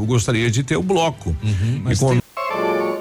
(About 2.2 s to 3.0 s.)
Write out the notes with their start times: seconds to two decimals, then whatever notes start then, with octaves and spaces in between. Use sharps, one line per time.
2.37 C5 C#5 E5
2.50 A#2 F#3 G#3 A4 D5
2.80 C#5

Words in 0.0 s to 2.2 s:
gostaria de ter o bloco. Uhum, mas tem